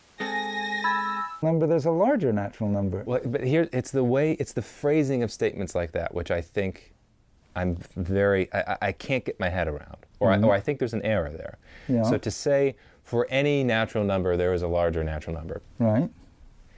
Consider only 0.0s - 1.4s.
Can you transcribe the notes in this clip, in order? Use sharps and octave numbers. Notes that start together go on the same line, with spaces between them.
G#3 C4 A4 G#5 A#6
B5 E6 G#6 A6